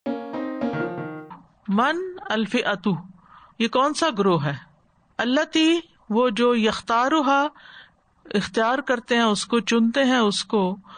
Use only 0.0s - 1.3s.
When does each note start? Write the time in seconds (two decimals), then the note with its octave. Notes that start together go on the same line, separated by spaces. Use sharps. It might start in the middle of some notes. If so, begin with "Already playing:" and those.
0.06 A#3 C#4
0.33 C4 D#4
0.61 A#3 C#4
0.73 D#3
0.80 F3
0.97 D#3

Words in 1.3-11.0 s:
من الف یہ کون سا گروہ ہے؟ اللہ تی وہ جو یختار اختیار کرتے ہیں، اس کو چنتے ہیں، اس کو